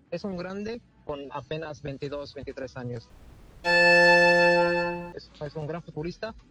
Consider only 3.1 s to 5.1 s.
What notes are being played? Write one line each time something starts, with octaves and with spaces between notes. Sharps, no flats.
F3 A5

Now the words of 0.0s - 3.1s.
Es un grande con apenas 22, 23 años.